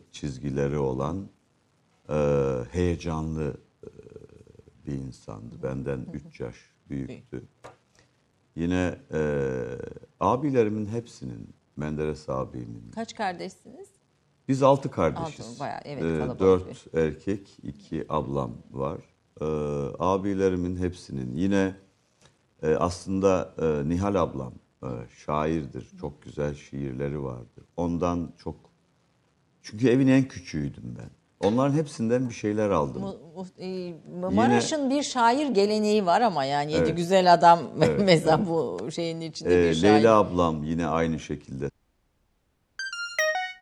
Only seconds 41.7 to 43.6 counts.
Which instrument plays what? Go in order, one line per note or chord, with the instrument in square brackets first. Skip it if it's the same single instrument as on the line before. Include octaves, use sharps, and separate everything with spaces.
[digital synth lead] G6
F6
[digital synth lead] D#5 [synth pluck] A#6
[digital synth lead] F#5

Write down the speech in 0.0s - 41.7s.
çizgileri olan e, heyecanlı e, bir insandı. Benden 3 yaş büyüktü. Yine e, abilerimin hepsinin, Menderes abimin, Kaç kardeşsiniz? biz altı kardeşiz. Altı, bayağı, evet, Ee, dört erkek, iki ablam var. Ee, abilerimin hepsinin yine e, aslında e, Nihal ablam e, şairdir. Çok güzel şiirleri vardır. Ondan çok çünkü evin en küçüğüydüm ben. Onların hepsinden bir şeyler aldım. E, Maraş'ın bir şair geleneği var ama yani yedi Evet. güzel adam Evet, mesela bu şeyin içinde Ee, bir şair. Leyla ablam yine aynı şekilde